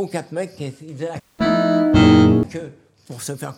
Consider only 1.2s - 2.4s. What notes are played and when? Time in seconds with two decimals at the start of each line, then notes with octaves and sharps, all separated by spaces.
1.40 F3 A3 B3 D#4 E4
1.94 F#2 A#2 D#3 B3 C#4 E4 G#4